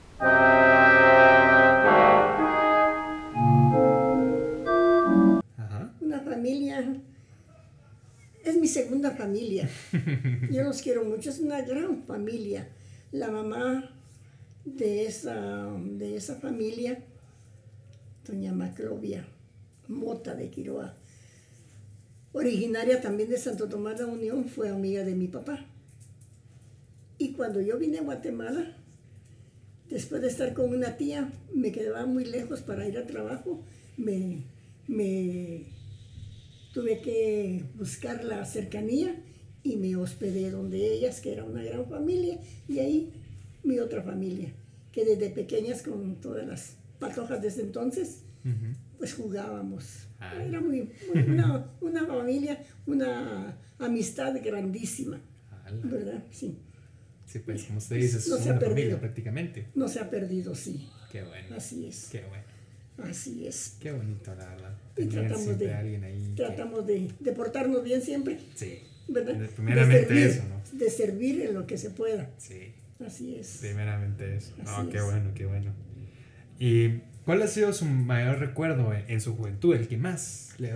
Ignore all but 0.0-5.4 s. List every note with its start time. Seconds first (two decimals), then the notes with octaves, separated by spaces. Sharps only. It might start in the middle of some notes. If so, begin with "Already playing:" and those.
0.22 F#2 C3 C4 D#5 E5 G5
1.84 G#2 D#3 G3 A3 A#3 F#4
2.39 D#4 G#4
3.35 A#2 C#3 A#3 G#5
3.72 C4 D#4 A4 C5 F5
4.17 A#4
4.66 F4 E5 D6 G6
5.06 F#3 G3 A#3 C#4 E4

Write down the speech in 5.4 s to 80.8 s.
Ajá. Una familia, es mi segunda familia. yo los quiero mucho, es una gran familia. La mamá de esa, de esa familia, doña Maclovia Mota de Quiroa, originaria también de Santo Tomás de la Unión, fue amiga de mi papá. Y cuando yo vine a Guatemala, después de estar con una tía, me quedaba muy lejos para ir a trabajo, me, me tuve que buscar la cercanía y me hospedé donde ellas, que era una gran familia, y ahí mi otra familia, que desde pequeñas con todas las patojas desde entonces, pues jugábamos. Era muy, una, una, familia, una amistad grandísima, ¿verdad? Sí. Sí, pues como usted dice, es no una familia prácticamente. No se ha perdido, sí. Qué bueno. Así es. Qué bueno. Así es. Qué bonito, la verdad. Y tratamos de, alguien ahí tratamos de, de, portarnos bien siempre. Sí. ¿Verdad? Primeramente eso, ¿no? De servir en lo que se pueda. Sí. Así es. Primeramente eso. oh, qué bueno, qué bueno. ¿Y cuál ha sido su mayor recuerdo en, su juventud, el que más le ha